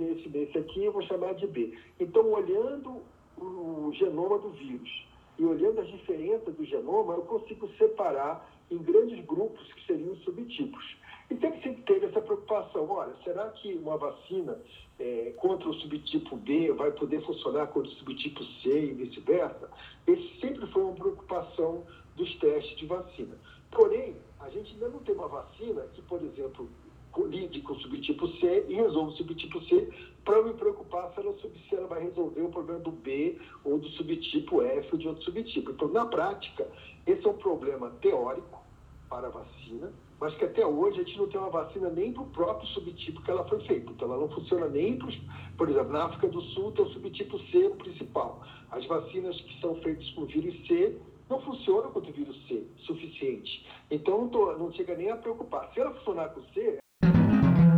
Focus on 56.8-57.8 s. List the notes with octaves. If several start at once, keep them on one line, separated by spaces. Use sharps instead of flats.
F3 F#3
G#2 E3 B3
G#3 C4
C3 F3
E3 F3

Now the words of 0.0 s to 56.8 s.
nesse, nesse aqui, eu vou chamar de B. Então, olhando o genoma do vírus e olhando as diferenças do genoma, eu consigo separar em grandes grupos que seriam os subtipos. E sempre se teve essa preocupação, olha, será que uma vacina é, contra o subtipo B vai poder funcionar contra o subtipo C e vice-versa? Esse sempre foi uma preocupação dos testes de vacina. Porém, a gente ainda não tem uma vacina que, por exemplo, lide com o subtipo C e resolva o subtipo C para me preocupar se ela, se ela vai resolver o problema do B ou do subtipo F ou de outro subtipo. Então, na prática, esse é um problema teórico para a vacina, mas que até hoje a gente não tem uma vacina nem para o próprio subtipo que ela foi feita. Então, ela não funciona nem para, por exemplo, na África do Sul tem o subtipo C o principal. As vacinas que são feitas com vírus C não funciona contra o vírus C suficiente. Então não, tô, não chega nem a preocupar. Se ela funcionar com C,